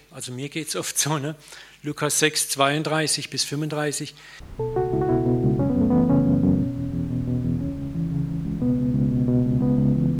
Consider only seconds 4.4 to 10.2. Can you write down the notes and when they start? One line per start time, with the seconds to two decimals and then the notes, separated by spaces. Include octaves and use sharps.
4.59 B2 A4
4.76 C#2 F#4
4.93 C#2 E4
5.02 F#4
5.09 B2 E4
5.26 B2
5.43 C#2
5.59 F#2 C#4
5.70 B3
5.76 F#2 A3
5.91 E3 B3
6.09 C#3 C#4
6.26 F#2
6.43 F#2
6.60 B2
6.76 E2
6.94 E2
7.10 B2
7.27 B2
7.44 E2
7.61 C#2 C#4
7.77 C#2
7.95 E3
8.11 C#3
8.28 C#2
8.45 C#2
8.61 B2 B3
8.78 C#2
8.94 C#2
9.11 B2
9.28 B2
9.45 C#2
9.61 C#2 B3
9.78 C#2
9.95 E3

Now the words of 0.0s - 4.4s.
Also mir geht es oft so, ne? Lukas 6, 32 bis 35.